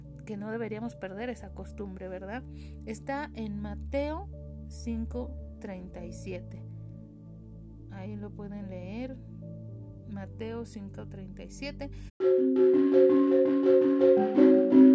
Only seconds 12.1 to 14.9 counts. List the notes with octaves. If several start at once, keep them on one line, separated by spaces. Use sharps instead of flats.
F#4 C5
C4
F#4 C5
C#4
F#4 C5
C#4
F#4 C5
C#4
F#4 C5
C#4
F#4 C5
G#3
C4 D#4 F#4 C#5
G#3
C4 D#4 F#4 C#5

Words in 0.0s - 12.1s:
que no deberíamos perder esa costumbre, ¿verdad? Está en Mateo 5:37. Ahí lo pueden leer. Mateo 5:37,